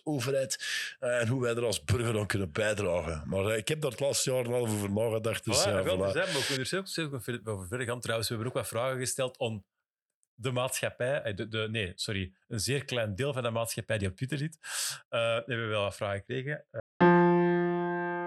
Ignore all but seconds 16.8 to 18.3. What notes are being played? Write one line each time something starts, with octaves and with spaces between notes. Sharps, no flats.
F3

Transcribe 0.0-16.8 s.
overheid uh, en hoe wij er als burger aan kunnen bijdragen. Maar uh, ik heb daar het laatste jaar al over nagedacht. Dus, ja, wel, voilà. zijn, we kunnen er zelf over verder gaan. Trouwens, we hebben ook wat vragen gesteld om de maatschappij, de, de, nee, sorry, een zeer klein deel van de maatschappij die op Twitter zit. hebben we wel wat vragen gekregen,